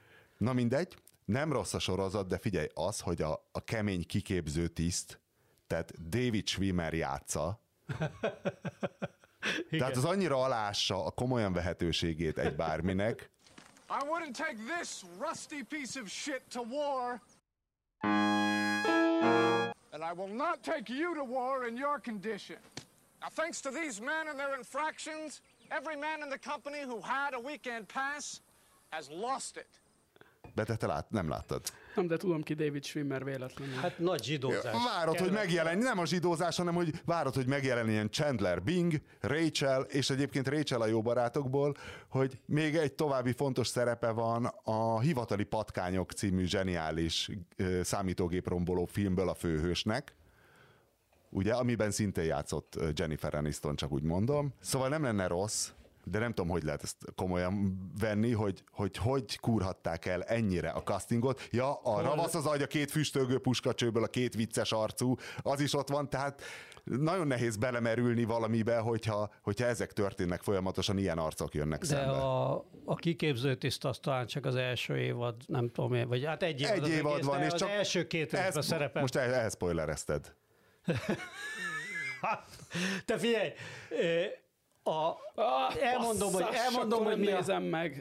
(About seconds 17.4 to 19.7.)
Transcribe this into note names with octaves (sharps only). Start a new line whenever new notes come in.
G#2 G#5
E4 A4
A#2 F#3 A#3 G#5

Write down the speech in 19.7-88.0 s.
and I will not take you to war in your condition. Now, thanks to these men and their infractions, every man in the company who had a weekend pass has lost it. De te, te lát, nem láttad. Nem, de tudom ki David Schwimmer véletlenül. Hát nagy zsidózás. Várod, hogy megjelen, nem a zsidózás, hanem hogy várod, hogy megjelenjen Chandler Bing, Rachel, és egyébként Rachel a jó barátokból, hogy még egy további fontos szerepe van a Hivatali Patkányok című zseniális számítógép romboló filmből a főhősnek, ugye, amiben szintén játszott Jennifer Aniston, csak úgy mondom. Szóval nem lenne rossz, de nem tudom, hogy lehet ezt komolyan venni, hogy hogy, hogy kúrhatták el ennyire a castingot. Ja, a ravasz az agy, a két füstölgő puskacsőből, a két vicces arcú, az is ott van, tehát nagyon nehéz belemerülni valamibe, hogyha, hogyha ezek történnek folyamatosan, ilyen arcok jönnek De szembe. a, a kiképző tiszt az talán csak az első évad, nem tudom én, vagy hát egy évad, egy évad egész, van, és az csak első két részben szerepel. Most ehhez spoilerezted. Te figyelj, a, elmondom, hogy, elmondom, hogy mi a, meg.